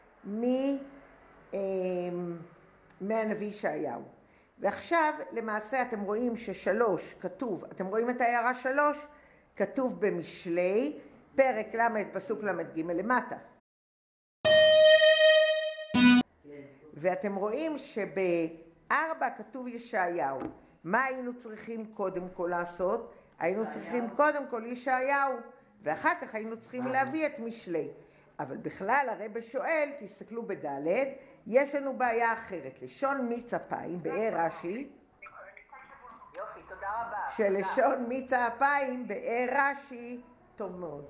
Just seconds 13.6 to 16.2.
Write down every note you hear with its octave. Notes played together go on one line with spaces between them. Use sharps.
D#5
B3